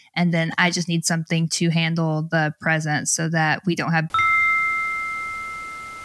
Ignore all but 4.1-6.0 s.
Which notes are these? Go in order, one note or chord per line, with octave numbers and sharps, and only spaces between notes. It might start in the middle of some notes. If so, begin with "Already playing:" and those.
E6 C7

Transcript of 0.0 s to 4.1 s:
And then I just need something to handle the presence so that we don't have